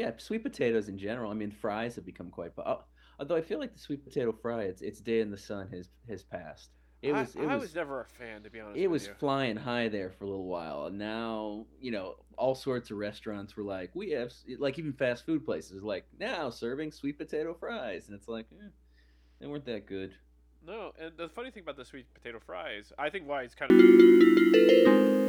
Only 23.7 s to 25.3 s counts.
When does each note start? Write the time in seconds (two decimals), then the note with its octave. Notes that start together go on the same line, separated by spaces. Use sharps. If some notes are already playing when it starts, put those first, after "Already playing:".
Already playing: G3 B3 D4 E4 F#4
23.79 F4
23.99 F4
24.21 E4
24.37 F4
24.54 A4 B4
24.69 A#4 C5
24.85 G#3 C4 D#4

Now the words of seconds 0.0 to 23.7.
yeah, sweet potatoes in general. I mean, fries have become quite. uh, Although I feel like the sweet potato fry, its its day in the sun has has passed. It was I, it I was, was never a fan, to be honest. it was you. flying high there for a little while, and now you know all sorts of restaurants were like, we have like even fast food places like now serving sweet potato fries, and it's like, eh, they weren't that good. No, and the funny thing about the sweet potato fries, I think why it's kind